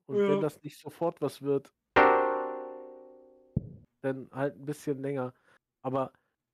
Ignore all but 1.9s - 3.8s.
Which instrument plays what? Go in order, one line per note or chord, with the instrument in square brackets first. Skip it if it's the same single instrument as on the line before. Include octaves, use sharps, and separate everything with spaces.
[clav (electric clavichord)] C4 D4 F#4 G4 A#4 C5